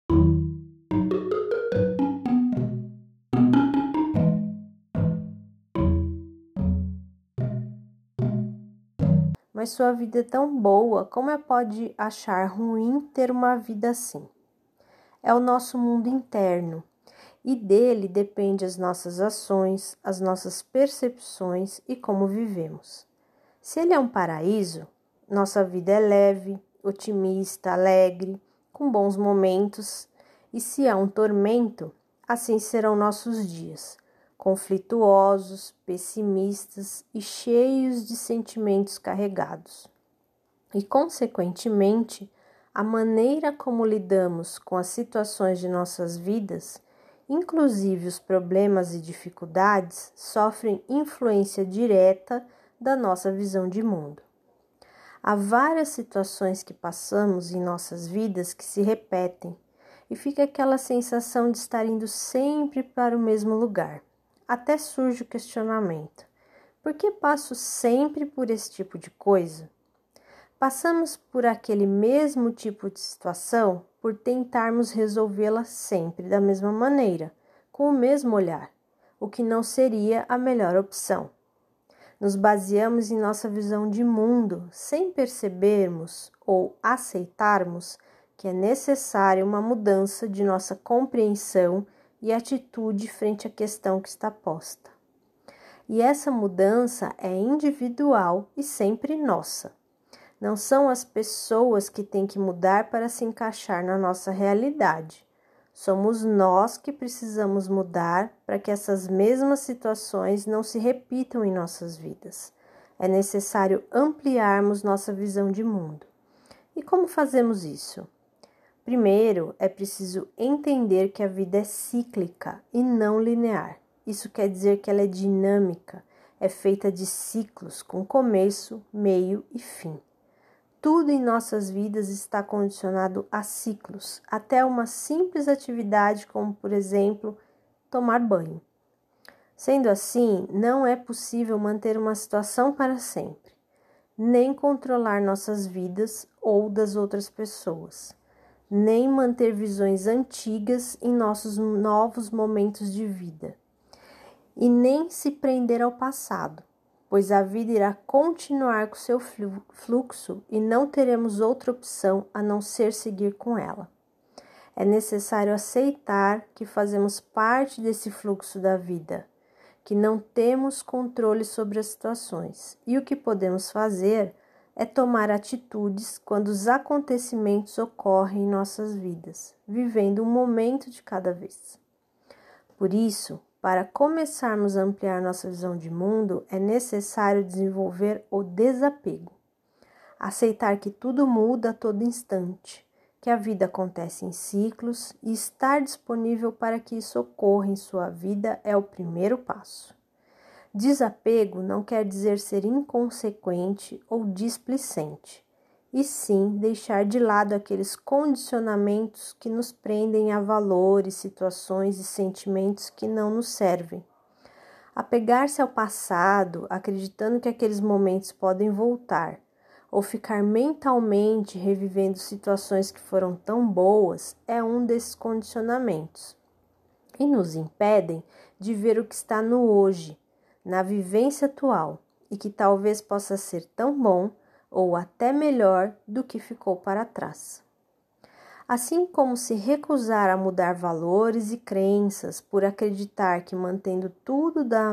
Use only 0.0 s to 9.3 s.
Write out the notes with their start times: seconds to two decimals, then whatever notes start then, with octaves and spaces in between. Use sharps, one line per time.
0.10 E2 D#3 F#3 E4
0.91 G#2 F#3 D#4
1.11 F#4
1.31 G#4
1.51 A#4
1.72 G#2 F#3 B4
1.99 C#4
2.26 B3
2.52 B2 G#3
3.33 B2 G#3 B3
3.53 C#4
3.74 C#4
3.94 D#4
4.14 G#2 E3 G#3
4.95 G#2 E3 G#3
5.75 E2 C#3 F#3 E4
6.56 E2 C#3 F#3
7.38 B2 G#3
8.19 B2 G#3
8.99 F#2 D#3 F#3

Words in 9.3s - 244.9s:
Mas sua vida é tão boa, como é pode achar ruim ter uma vida assim? É o nosso mundo interno e dele depende as nossas ações, as nossas percepções e como vivemos. Se ele é um paraíso, nossa vida é leve, otimista, alegre, com bons momentos, e se é um tormento, assim serão nossos dias, conflituosos, pessimistas e cheios de sentimentos carregados. E, consequentemente, a maneira como lidamos com as situações de nossas vidas Inclusive, os problemas e dificuldades sofrem influência direta da nossa visão de mundo. Há várias situações que passamos em nossas vidas que se repetem e fica aquela sensação de estar indo sempre para o mesmo lugar. Até surge o questionamento: por que passo sempre por esse tipo de coisa? Passamos por aquele mesmo tipo de situação por tentarmos resolvê-la sempre da mesma maneira, com o mesmo olhar, o que não seria a melhor opção. Nos baseamos em nossa visão de mundo sem percebermos ou aceitarmos que é necessária uma mudança de nossa compreensão e atitude frente à questão que está posta. E essa mudança é individual e sempre nossa. Não são as pessoas que têm que mudar para se encaixar na nossa realidade. Somos nós que precisamos mudar para que essas mesmas situações não se repitam em nossas vidas. É necessário ampliarmos nossa visão de mundo. E como fazemos isso? Primeiro, é preciso entender que a vida é cíclica e não linear. Isso quer dizer que ela é dinâmica, é feita de ciclos com começo, meio e fim. Tudo em nossas vidas está condicionado a ciclos, até uma simples atividade como, por exemplo, tomar banho. Sendo assim, não é possível manter uma situação para sempre, nem controlar nossas vidas ou das outras pessoas. nem manter visões antigas em nossos novos momentos de vida, e nem se prender ao passado, pois a vida irá continuar com seu fluxo e não teremos outra opção a não ser seguir com ela. É necessário aceitar que fazemos parte desse fluxo da vida, que não temos controle sobre as situações e o que podemos fazer é tomar atitudes quando os acontecimentos ocorrem em nossas vidas, vivendo um momento de cada vez. Por isso, para começarmos a ampliar nossa visão de mundo, é necessário desenvolver o desapego. Aceitar que tudo muda a todo instante, que a vida acontece em ciclos e estar disponível para que isso ocorra em sua vida é o primeiro passo. Desapego não quer dizer ser inconsequente ou displicente, e sim deixar de lado aqueles condicionamentos que nos prendem a valores, situações e sentimentos que não nos servem. Apegar-se ao passado, acreditando que aqueles momentos podem voltar, ou ficar mentalmente revivendo situações que foram tão boas, é um desses condicionamentos e nos impedem de ver o que está no hoje na vivência atual e que talvez possa ser tão bom ou até melhor do que ficou para trás. Assim como se recusar a mudar valores e crenças por acreditar que mantendo tudo da